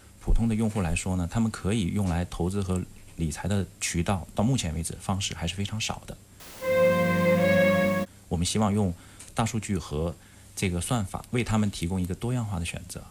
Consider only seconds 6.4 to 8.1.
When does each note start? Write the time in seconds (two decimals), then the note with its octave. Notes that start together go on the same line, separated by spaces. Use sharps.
6.63 G2 F3 A#3 C5
7.40 C#5